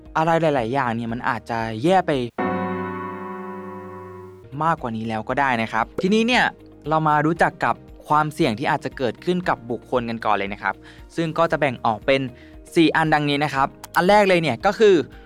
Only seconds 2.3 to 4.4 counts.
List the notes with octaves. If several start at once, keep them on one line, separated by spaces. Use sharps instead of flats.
G2 F#3 C4 F#4